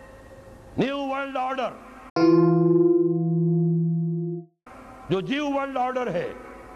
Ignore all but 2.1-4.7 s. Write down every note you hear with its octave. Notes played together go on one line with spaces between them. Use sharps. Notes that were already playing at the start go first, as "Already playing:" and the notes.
E3 F4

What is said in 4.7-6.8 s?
جو جیو ورلڈ آرڈر ہے،